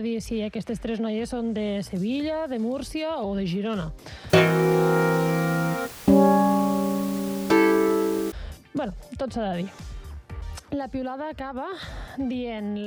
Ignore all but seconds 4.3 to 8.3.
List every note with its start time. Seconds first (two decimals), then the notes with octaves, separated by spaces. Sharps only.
4.33 E3 A#3 C4 F#4 A#4 D#5
6.08 G3 C#4
7.50 E4 G4 A4